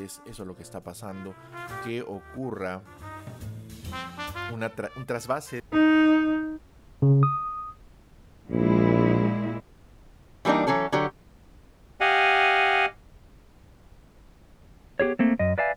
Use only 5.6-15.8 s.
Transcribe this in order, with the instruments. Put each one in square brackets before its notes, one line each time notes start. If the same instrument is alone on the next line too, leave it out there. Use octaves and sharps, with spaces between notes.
[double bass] D#4
[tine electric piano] C#3
D#6
[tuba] A#1 [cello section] A#2 G#3 E4
[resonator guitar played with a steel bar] E3 G3 A#3 D4 D#4
E3 F#3 C#4 A4
D3 F#3 G4
[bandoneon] G4 D#5 F5 F#5 G#5
[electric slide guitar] B3 G4 G#4 C#5
A3 A#3 C4
F#2 D#5
B4 D5 E5 F5 G#5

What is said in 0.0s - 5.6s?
es eso lo que está pasando, que ocurra un trasvase